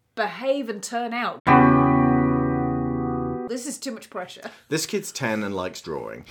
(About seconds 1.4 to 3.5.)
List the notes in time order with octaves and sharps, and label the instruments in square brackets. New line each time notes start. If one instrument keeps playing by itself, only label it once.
[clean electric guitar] E2 C#3 [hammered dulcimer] B3 F#4 G4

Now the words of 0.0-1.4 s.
behave and turn out.